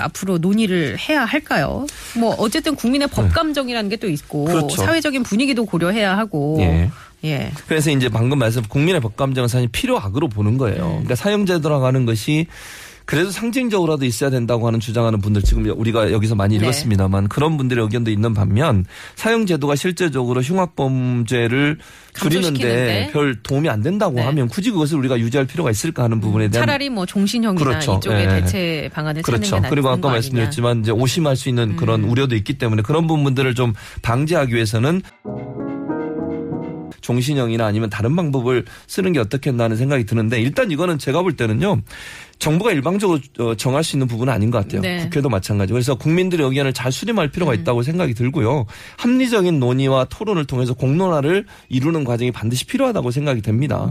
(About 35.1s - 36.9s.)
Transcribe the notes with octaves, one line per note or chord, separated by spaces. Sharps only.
C#2 B2 G#3 B3
E3 G#3 C#4
E3 B3 D#4 A#4
F#2 E3 A#3 E4
E2 D#3 F#3 B3 E4